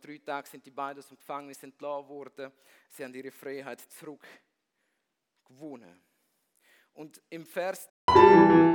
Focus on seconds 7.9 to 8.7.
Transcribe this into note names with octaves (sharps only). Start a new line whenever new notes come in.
B5
G3 A5
E3
E3